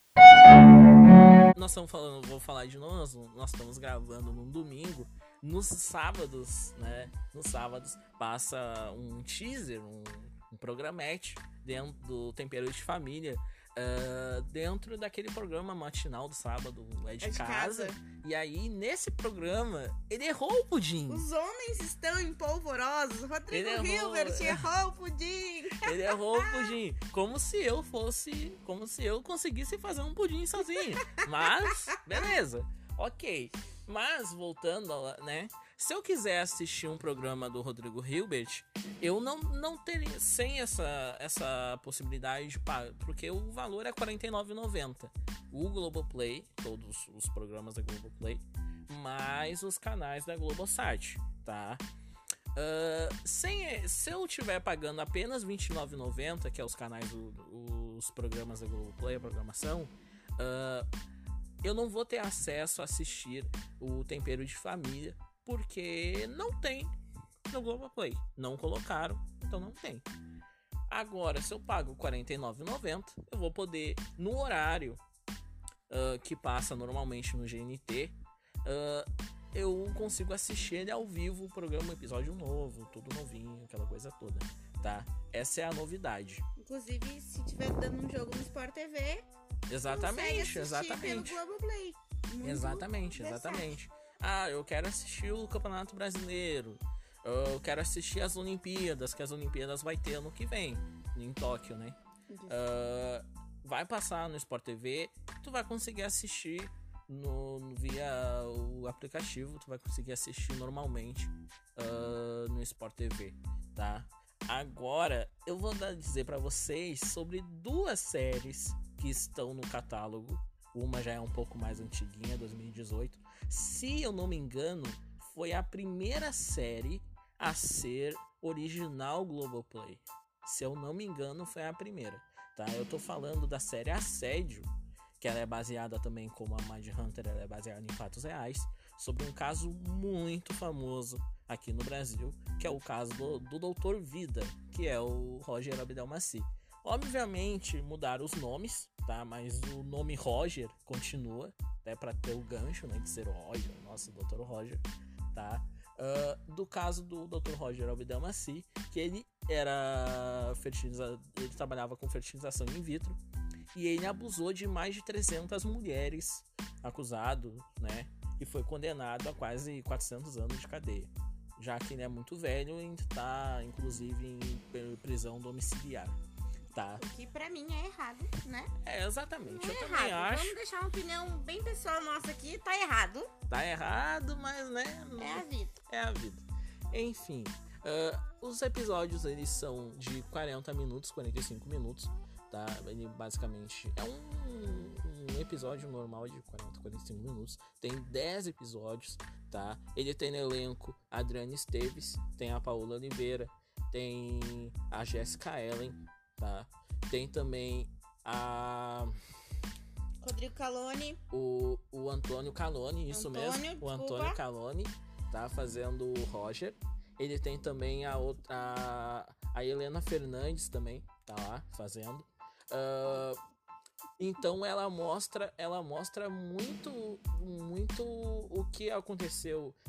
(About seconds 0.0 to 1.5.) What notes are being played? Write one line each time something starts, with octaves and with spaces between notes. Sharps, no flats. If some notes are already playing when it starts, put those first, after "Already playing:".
F#5
D2
F#3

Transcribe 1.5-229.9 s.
Nós estamos falando, vou falar de novo. Nós, nós estamos gravando num domingo. Nos sábados, né? Nos sábados passa um teaser, um, um programete dentro do Tempero de Família Uh, dentro daquele programa matinal do sábado, é de, é de casa. casa. E aí, nesse programa, ele errou o pudim. Os homens estão empolvorosos. Rodrigo ele Hilbert errou... errou o pudim. Ele errou o pudim. Como se eu fosse. Como se eu conseguisse fazer um pudim sozinho. Mas, beleza. Ok. Mas, voltando, né? Se eu quiser assistir um programa do Rodrigo Hilbert, eu não, não teria sem essa, essa possibilidade de pagar, porque o valor é R$ 49,90. O Globoplay, todos os programas da Globoplay, mais os canais da Globosat, tá? Uh, sem, se eu estiver pagando apenas R$ 29,90, que é os canais, do, os programas da Globoplay, a programação, uh, eu não vou ter acesso a assistir o Tempero de Família, porque não tem no Globoplay. Não colocaram, então não tem. Agora, se eu pago R$ 49,90, eu vou poder, no horário uh, que passa normalmente no GNT, uh, eu consigo assistir ele ao vivo, o programa, episódio novo, tudo novinho, aquela coisa toda, tá? Essa é a novidade. Inclusive, se tiver dando um jogo no Sport TV, exatamente, exatamente. Pelo Globoplay. exatamente, exatamente. Ah, eu quero assistir o Campeonato Brasileiro. Eu quero assistir as Olimpíadas, que as Olimpíadas vai ter ano que vem, em Tóquio, né? Uh, vai passar no Sport TV, tu vai conseguir assistir no, via o aplicativo, tu vai conseguir assistir normalmente uh, no Sport TV, tá? Agora eu vou dizer para vocês sobre duas séries que estão no catálogo uma já é um pouco mais antiguinha, 2018. Se eu não me engano, foi a primeira série a ser original Globoplay. Se eu não me engano, foi a primeira. Tá? Eu tô falando da série Assédio, que ela é baseada também como a Mind Hunter, ela é baseada em fatos reais, sobre um caso muito famoso aqui no Brasil, que é o caso do, do Doutor Vida, que é o Roger Abdelmaci. Obviamente mudaram os nomes, tá? Mas o nome Roger continua, até para ter o gancho, né? De ser o Roger, nosso Dr. Roger, tá? Uh, do caso do Dr. Roger Abdelmaci, que ele era fertiliza... ele trabalhava com fertilização in vitro e ele abusou de mais de 300 mulheres, acusado, né? E foi condenado a quase 400 anos de cadeia, já que ele é muito velho e está, inclusive, em prisão domiciliar tá. O que pra mim é errado, né? É, exatamente. Não eu é também errado. acho. Vamos deixar uma opinião bem pessoal nossa aqui, tá errado. Tá errado, mas né. É a vida. É a vida. Enfim, uh, os episódios eles são de 40 minutos, 45 minutos, tá? Ele basicamente é um, um episódio normal de 40, 45 minutos. Tem 10 episódios, tá? Ele tem no elenco a Adriana Esteves, tem a Paola Oliveira, tem a Jessica Ellen, tá? Tem também a Rodrigo Calone. O, o Antônio Calone, isso Antônio, mesmo. Desculpa. O Antônio Calone tá fazendo o Roger. Ele tem também a outra a, a Helena Fernandes também tá lá fazendo. Uh, então ela mostra, ela mostra muito, muito o que aconteceu